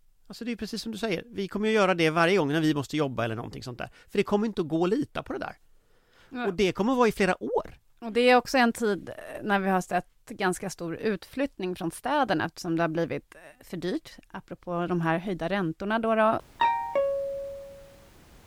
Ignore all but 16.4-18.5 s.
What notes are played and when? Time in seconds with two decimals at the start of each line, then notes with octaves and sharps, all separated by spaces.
16.61 G5 A5 A#5
16.95 C#5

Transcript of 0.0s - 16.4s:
Alltså det är precis som du säger, vi kommer att göra det varje gång när vi måste jobba eller någonting sånt där. För det kommer inte att gå att lita på det där. Ja. Och det kommer att vara i flera år. Och det är också en tid eh, när vi har sett ganska stor utflyttning från städerna eftersom det har blivit eh, för dyrt, apropå de här höjda räntorna då, då